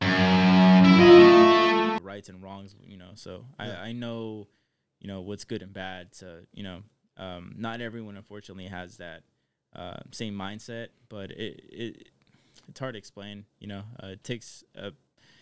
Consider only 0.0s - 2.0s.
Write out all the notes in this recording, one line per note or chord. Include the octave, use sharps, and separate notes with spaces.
F#2
E4
F4 A#4 D#5
A3